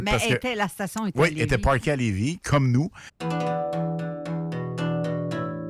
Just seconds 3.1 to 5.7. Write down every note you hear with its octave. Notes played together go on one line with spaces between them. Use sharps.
E2 B3
D4
B3
D3
E2
D3
E2
B2
E2 D4
B2
A2 E4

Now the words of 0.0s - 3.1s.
Mais parce que, était, la station était oui, Lévis. était parquée à Lévis, comme nous.